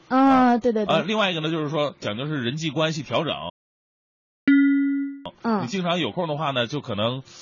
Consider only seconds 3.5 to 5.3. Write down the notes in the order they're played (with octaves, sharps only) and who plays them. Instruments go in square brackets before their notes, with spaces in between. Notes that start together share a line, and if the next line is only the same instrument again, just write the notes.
[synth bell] C#4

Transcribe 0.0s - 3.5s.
啊，对对呃，对，另外一个呢，就是说讲究是人际关系调整。